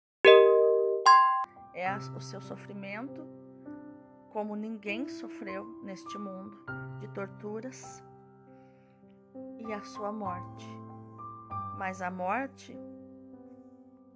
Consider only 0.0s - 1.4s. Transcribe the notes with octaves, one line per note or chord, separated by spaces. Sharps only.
G4 A#4 D#5
G5 C6 G#6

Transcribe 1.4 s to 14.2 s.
é o seu sofrimento, como ninguém sofreu neste mundo, de torturas e a sua morte. Mas a morte